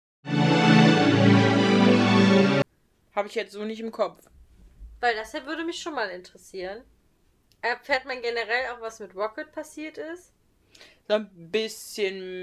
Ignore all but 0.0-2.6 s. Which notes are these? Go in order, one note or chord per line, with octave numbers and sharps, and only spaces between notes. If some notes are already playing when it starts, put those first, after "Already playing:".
C#3 E3 A3 D4 F#5 A5
A2 G3 C#4
G5 B5
A2 G3 B3 B5 D6
A5 C#6
C#3 G3 C#4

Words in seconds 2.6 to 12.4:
habe ich jetzt so nicht im Kopf. Weil das würde mich schon mal interessieren. Erfährt man generell auch, was mit Rocket passiert ist? So ein bisschen